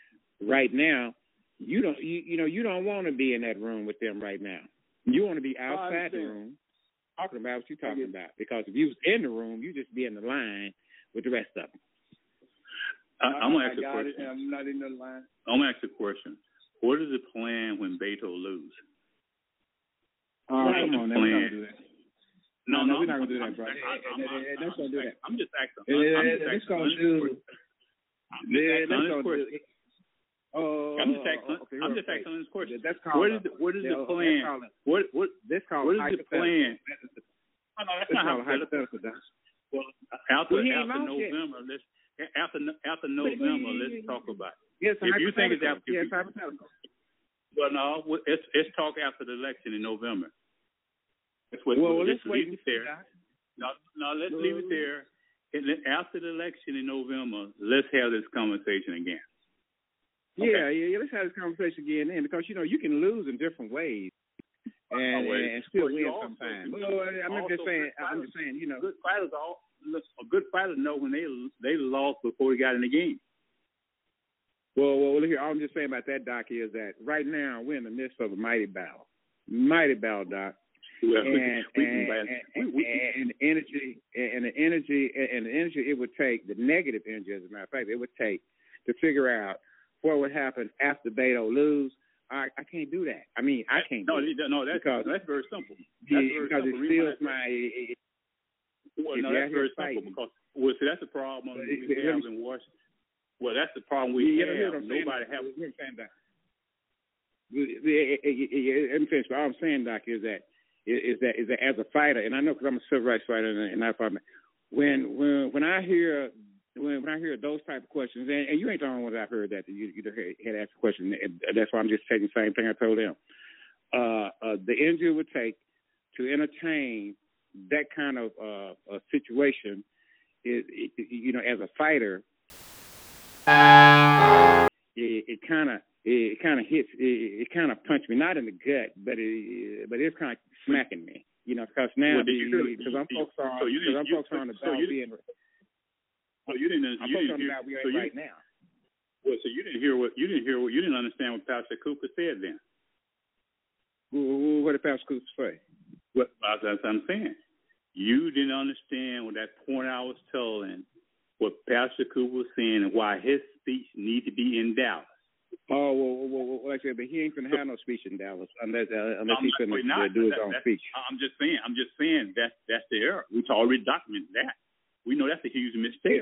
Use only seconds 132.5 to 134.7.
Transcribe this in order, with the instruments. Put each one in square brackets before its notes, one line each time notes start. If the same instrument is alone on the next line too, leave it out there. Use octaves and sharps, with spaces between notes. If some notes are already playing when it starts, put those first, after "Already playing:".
[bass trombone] D3 [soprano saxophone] G#5
[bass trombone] F2 [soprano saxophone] G#4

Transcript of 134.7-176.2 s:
it kind of it kind of hits it, it kind of punched me not in the gut, but it but it's kind of smacking me, you know, because now Well, really- because I'm you- focused on so you because I'm didn't- you- focused on the so you- being So you didn't. I'm you focused didn't on hear, we're so you, right now. Well, so you didn't hear what you didn't hear what you didn't understand what Pastor Cooper said then. Wh- wh- What did Pastor Cooper say? What that's what I'm saying. You didn't understand what that point I was telling what Pastor Cooper was saying and why his speech need to be in Dallas. Oh well, well, well, well actually, but he ain't gonna have no speech in Dallas unless uh, unless I'm he's gonna not- uh, do his that- own speech. I'm just saying. I'm just saying that's that's the error. We've already documented that. We know that's a huge mistake.